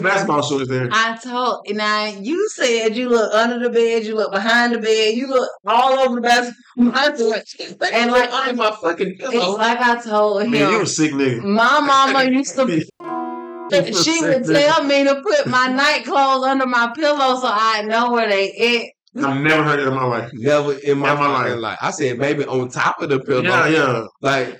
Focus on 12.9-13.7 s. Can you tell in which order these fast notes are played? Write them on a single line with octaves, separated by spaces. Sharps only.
F4 E4 B3